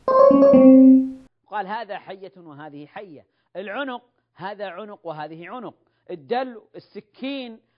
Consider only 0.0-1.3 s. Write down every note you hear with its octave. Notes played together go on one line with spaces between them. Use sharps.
C5
C#5
C#4
C#5
C4